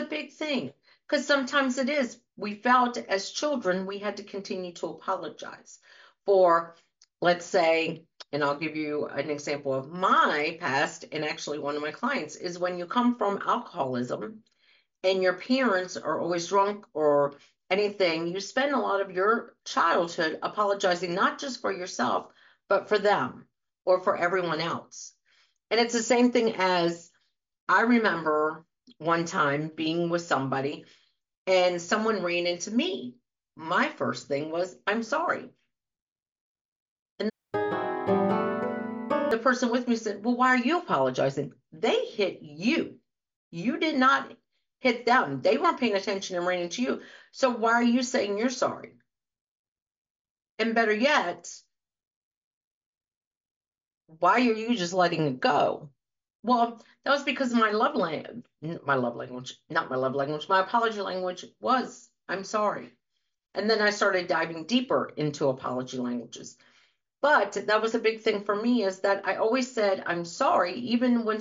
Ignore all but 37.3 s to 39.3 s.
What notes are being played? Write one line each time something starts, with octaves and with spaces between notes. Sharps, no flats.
D#4 G#4
C4 E4 F#4
F3 G3 B3
A3 A4 F#5
B4
D4 D#4 C#5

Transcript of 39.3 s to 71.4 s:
the person with me said, Well, why are you apologizing? They hit you. You did not hit them. They weren't paying attention and ran into you. So why are you saying you're sorry? And better yet, why are you just letting it go? Well, that was because my love language, my love language, not my love language, my apology language was, I'm sorry. And then I started diving deeper into apology languages. But that was a big thing for me is that I always said, I'm sorry, even when